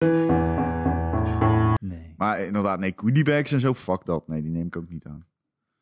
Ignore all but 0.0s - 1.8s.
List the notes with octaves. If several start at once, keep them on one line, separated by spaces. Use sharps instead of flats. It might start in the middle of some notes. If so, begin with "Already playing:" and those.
E3
E2
E2
E2
A2
A2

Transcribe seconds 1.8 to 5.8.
Nee. Maar inderdaad, nee, goodie bags en zo, fuck dat. Nee, die neem ik ook niet aan.